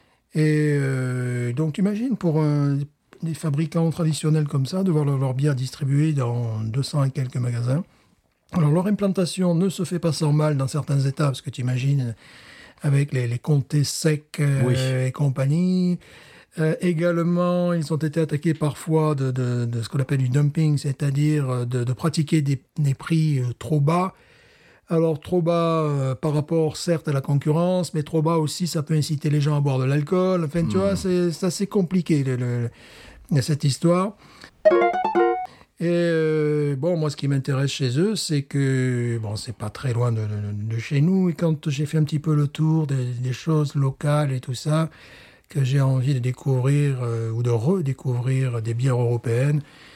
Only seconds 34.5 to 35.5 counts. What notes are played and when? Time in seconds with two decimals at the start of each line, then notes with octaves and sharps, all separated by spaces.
34.65 D#5
34.70 F4 A#4 C#5
34.81 F5
34.93 F#5
35.04 A5
35.15 F4 A#4 F#5